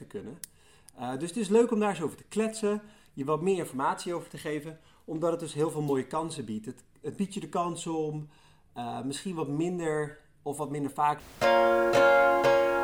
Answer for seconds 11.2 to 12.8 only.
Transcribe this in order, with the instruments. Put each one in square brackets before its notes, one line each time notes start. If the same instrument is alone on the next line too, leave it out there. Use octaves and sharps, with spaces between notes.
[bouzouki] A#3 C#4 F4
A#3 C#4 F4
A#3 C#4 F4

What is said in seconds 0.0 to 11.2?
te kunnen. Uh, dus het is leuk om daar eens over te kletsen, je wat meer informatie over te geven, omdat het dus heel veel mooie kansen biedt. Het, biedt je de kans om misschien wat minder of wat minder vaak